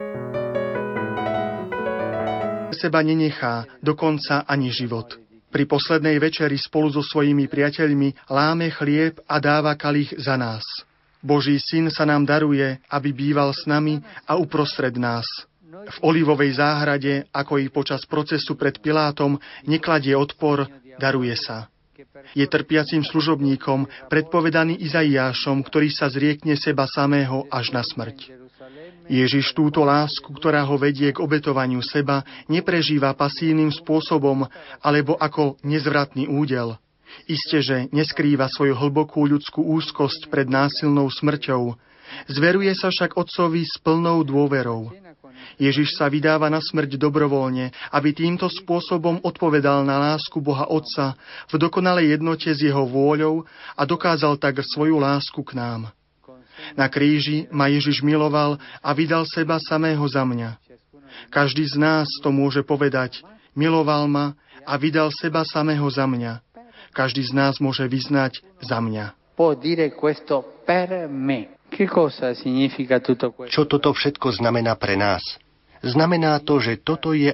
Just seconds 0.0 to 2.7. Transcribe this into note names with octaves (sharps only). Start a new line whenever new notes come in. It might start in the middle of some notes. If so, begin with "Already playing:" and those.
Already playing: G#3 C#5
B2
B2 D5
G#3 C#5
G#3 B4
A2 B4
A2 F#5
E5
G#3 F#5
F#3
B4
A3
C#5
A2 D5
E5
A2
F#5
G#3 E5